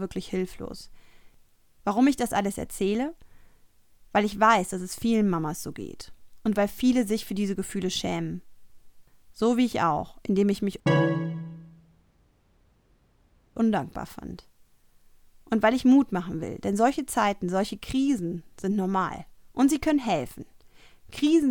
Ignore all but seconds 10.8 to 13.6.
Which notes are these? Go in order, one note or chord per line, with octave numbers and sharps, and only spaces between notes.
D3 E3 C#5 B5 G#6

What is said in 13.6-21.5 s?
undankbar fand. Und weil ich Mut machen will, denn solche Zeiten, solche Krisen sind normal. Und sie können helfen. Krisen